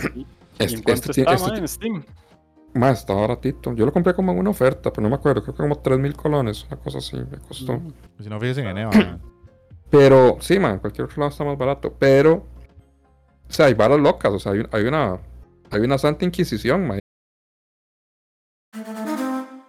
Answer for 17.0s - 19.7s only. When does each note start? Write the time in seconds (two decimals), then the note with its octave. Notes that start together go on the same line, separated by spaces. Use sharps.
18.74 A3
18.85 A3
18.95 A3
19.06 D#4
19.17 C4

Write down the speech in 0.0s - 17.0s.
¿Y Este, en cuánto este está, este en Steam? Ma, está baratito. Yo lo compré como en una oferta, pero no me acuerdo. Creo que como 3.000 colones, una cosa así me costó. Mm. Si no, fíjense en Eneva. ma. Pero, sí, man, cualquier otro lado está más barato. Pero, o sea, hay varas locas. O sea, hay, hay una hay una santa inquisición, man.